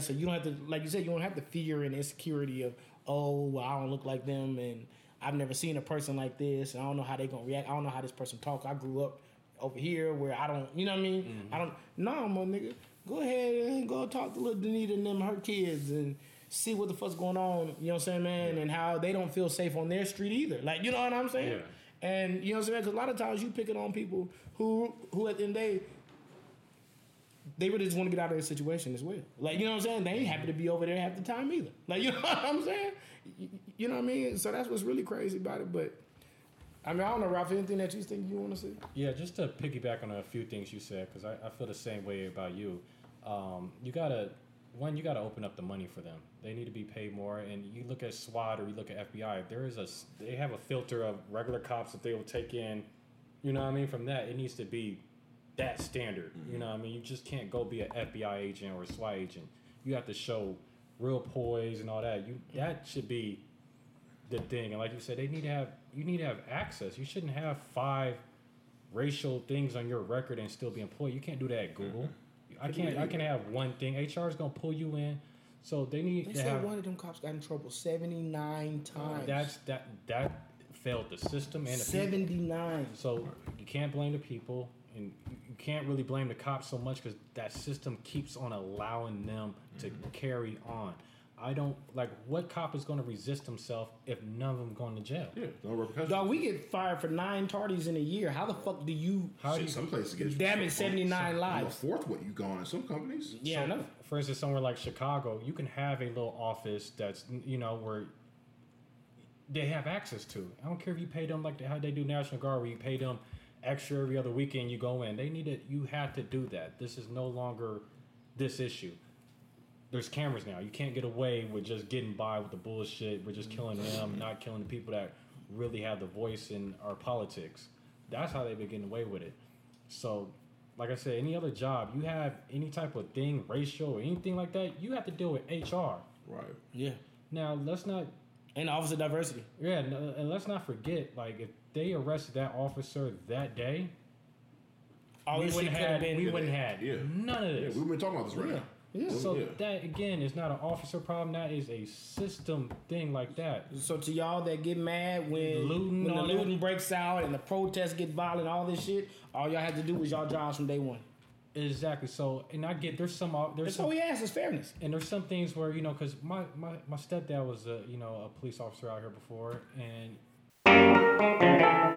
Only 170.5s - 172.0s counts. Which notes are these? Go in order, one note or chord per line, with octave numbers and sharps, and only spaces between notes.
F#2 G3 A#3
A#4
G#3
C#3 F3
E3 A4